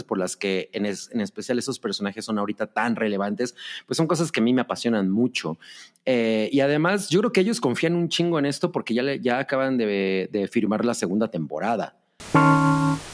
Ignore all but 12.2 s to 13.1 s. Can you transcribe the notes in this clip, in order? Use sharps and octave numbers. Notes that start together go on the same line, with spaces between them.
D#3 C#4 A5 C6 C#6 F6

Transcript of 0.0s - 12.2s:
por las que en, en, especial esos personajes son ahorita tan relevantes, pues son cosas que a mí me apasionan mucho. Eh, y además, yo creo que ellos confían un chingo en esto porque ya, ya acaban de, de firmar la segunda temporada.